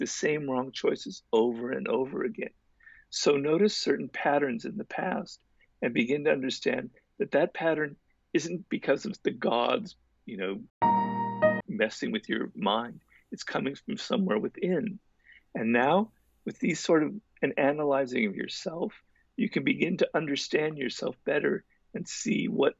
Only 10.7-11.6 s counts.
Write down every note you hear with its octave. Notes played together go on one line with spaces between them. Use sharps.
A#2 G3 A#3 A#5
A#2 G3 A#3 D#5